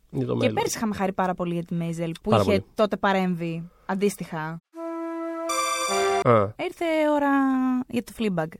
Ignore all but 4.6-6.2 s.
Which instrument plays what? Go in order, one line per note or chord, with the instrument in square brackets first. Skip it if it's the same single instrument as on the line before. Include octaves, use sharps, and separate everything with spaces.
[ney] E4
[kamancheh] C5 [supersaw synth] D6
[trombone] G3 [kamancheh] G4 F5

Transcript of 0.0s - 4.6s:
Για το Και μέλλον. πέρσι είχαμε χάρη πάρα πολύ για τη Μέιζελ που Πάρα είχε πολύ. τότε παρέμβει αντίστοιχα.